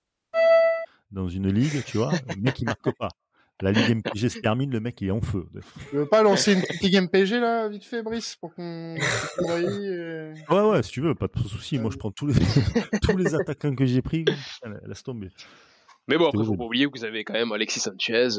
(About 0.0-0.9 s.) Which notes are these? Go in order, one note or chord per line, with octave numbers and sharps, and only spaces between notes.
E5